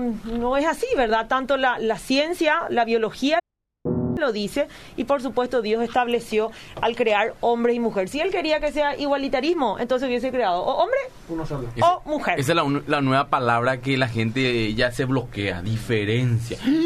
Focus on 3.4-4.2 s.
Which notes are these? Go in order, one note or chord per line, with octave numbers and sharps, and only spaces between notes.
F#1 E2 B2